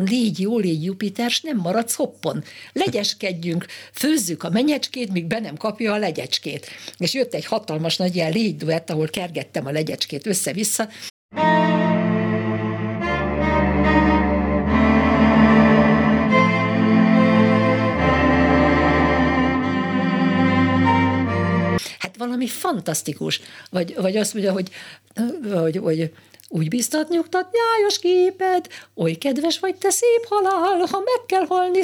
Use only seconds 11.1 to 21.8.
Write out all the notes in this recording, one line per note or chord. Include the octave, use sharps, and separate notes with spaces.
A2 F3 A3 D#4
D2 D3 G3 F4
D#4
D#4
D#2 D3 A3 C4
D5
A2 F3 A3 C4 C5
C5
D#2 D3 F3 C4
G2 F3 C4
C5
A#4
G2 F3 A#3 D5